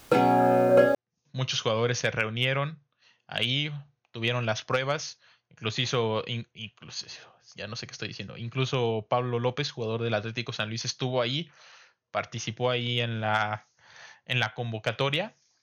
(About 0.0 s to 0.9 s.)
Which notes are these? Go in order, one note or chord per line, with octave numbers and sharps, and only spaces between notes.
B2 F#3 C#4 G#4 B4
C#5
C#4 G#4 B4 D5